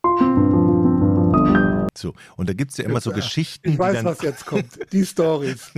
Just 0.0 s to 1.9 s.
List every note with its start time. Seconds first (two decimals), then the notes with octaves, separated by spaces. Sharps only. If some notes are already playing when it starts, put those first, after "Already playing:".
0.04 F4 C6
0.21 C4
0.37 G2
0.53 F3
0.68 F4
0.85 C4
1.01 G2
1.17 F3
1.33 G1 D#6
1.49 G3
1.55 G6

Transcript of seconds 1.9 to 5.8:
So, und da gibt's ja immer so Geschichten. Ich weiß, was jetzt kommt. Die Stories.